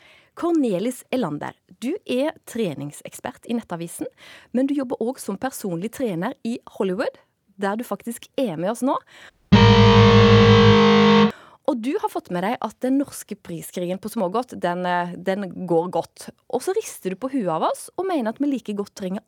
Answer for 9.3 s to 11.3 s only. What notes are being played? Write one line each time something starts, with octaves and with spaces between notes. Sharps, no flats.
G#1 A2 G3 G#3 A#4